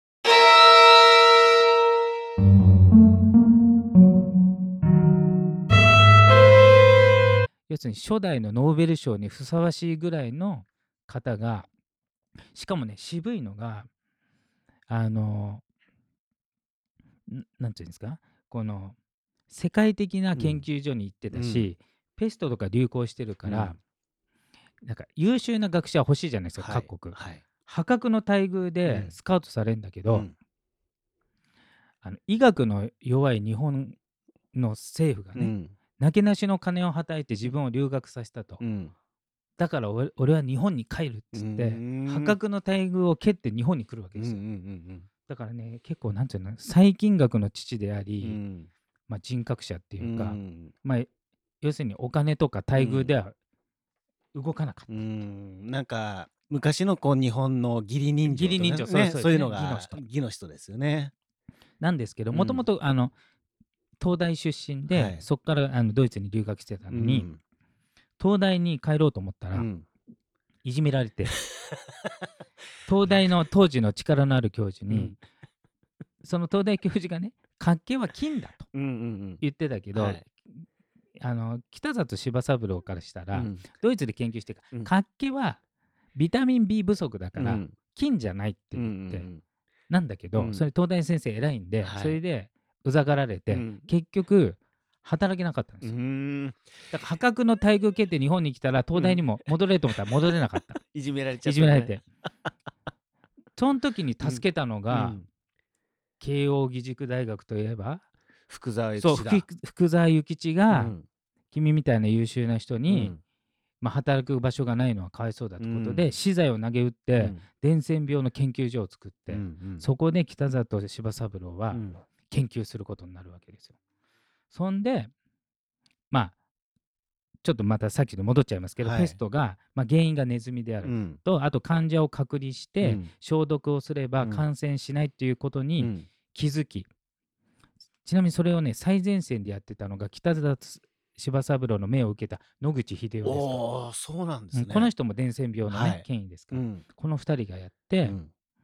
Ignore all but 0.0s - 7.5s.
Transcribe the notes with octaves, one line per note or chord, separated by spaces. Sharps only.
A#4 E5
G2
F#2
A3
A#3
F#3
D#3 F#3
G#2 E5
B4 C5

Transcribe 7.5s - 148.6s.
要するに初代のノーベル賞にふさわしいぐらいの方がしかもね渋いのがあのんなんていうんですか？この世界的な研究所に行ってたし、ペストとか流行してるから、なんか優秀な学者は欲しいじゃないですか、はい各国。はい。破格の待遇でうん。スカウトされるんだけど、うん。あの医学の弱い日本の政府がね、うん。なけなしの金をはたいて自分を留学させたと、うんだから俺俺は日本に帰るっつって、うん。破格の待遇を蹴って日本に来るわけですよ、うんだからね結構なんていうの細菌学の父であうり、ん。まあ、人格者っていうか、うん。まあ、要するにお金とか待遇では動かなかった、うん。なんか昔のこう日本の義理人情ね義理人情そうねそういうのが義の人。義の人ですよね。なんですけどうんもともとあの東大出身で、はい。そこからあのドイツに留学してたのに、うん東大に帰ろうと思ったら、うん。いじめられて。東大の当時の力のある教授に、うん。その東大教授がね活気は金だとうんうん言ってたけど、はい。あの北里柴三郎からしたら、うん。ドイツで研究してるからうん。活気は ビタミン B 不足だから、うん。金じゃないってうん言って、うん。なんだけど、うん。それ東大先生偉いんで、はい。それでうざがられて、うん。結局働けなかったんですうよ、ん。だから破格の待遇受けて日本に来たら東大にも戻れると思ったら戻れなかった、 いじめられちゃったいじめられて。その時に助けたのが、うん。慶応義塾大学といえば福沢諭吉だ。福福沢諭吉が、うん。君みたいな優秀な人に、うん。まあ、働く場所がないのはかわいそうだということで、うん。資材を投げ打って、うん。伝染病の研究所を作って、そこで北里柴三郎はうん。研究することになるわけですよ。そんでまあちょっとまたさっきの戻っちゃいますけど、はい。ペストが、まあ、原因がネズミであるうん。と、あと患者を隔離して、うん。消毒をすればうん。感染しないっていうことうにん。気づき、ちなみにそれをね最前線でやってたのが北里柴三郎の命を受けた野口英世です。と、おおそうなんですね。うんこの人も伝染病の、ねはい。権威ですから、うん。この2人がやって、うん。